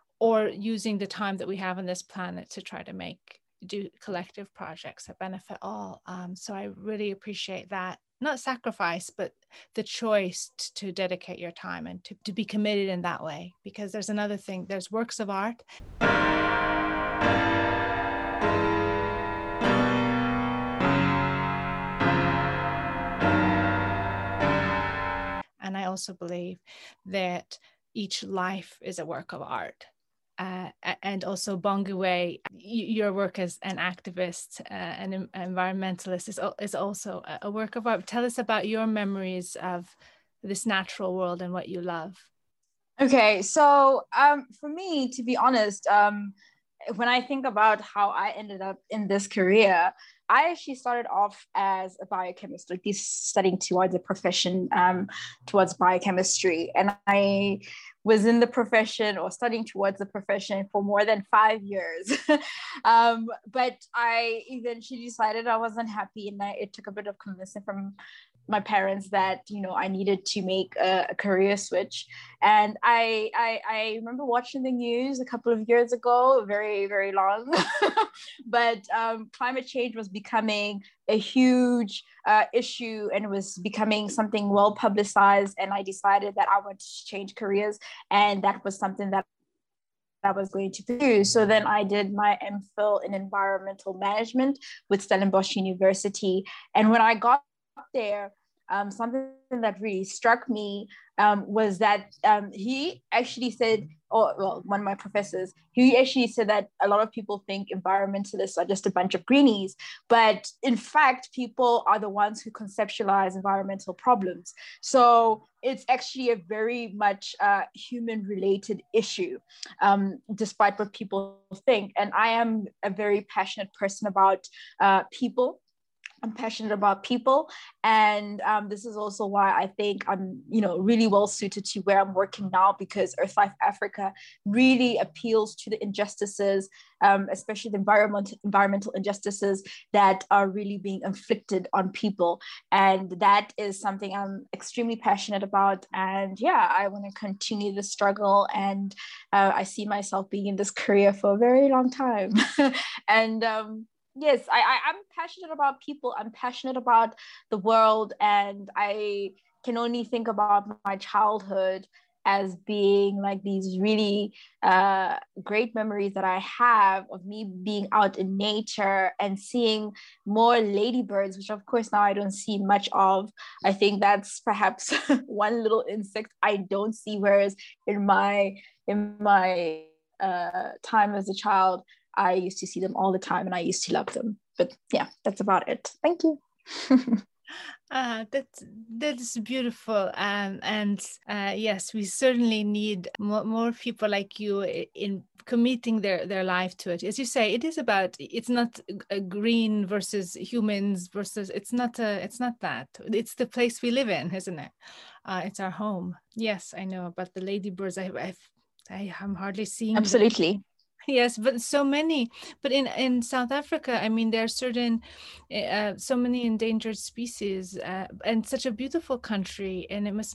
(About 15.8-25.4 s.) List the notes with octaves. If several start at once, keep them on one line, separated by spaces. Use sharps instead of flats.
G#1 G#2 D#3 G3 A#3
A1 G2 E3 G3 A#3
G2 E3 G#3
B2 G3 A#3
F#2 C#3 F#3
G#1 F#2 C#3 F3
G1 G2 D#3 F#3
F#2 D3 G3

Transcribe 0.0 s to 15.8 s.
or using the time that we have on this planet to try to make do collective projects that benefit all. Um, so I really appreciate that. Not sacrifice, but the choice to dedicate your time and to, to be committed in that way. Because there's another thing, there's works of art.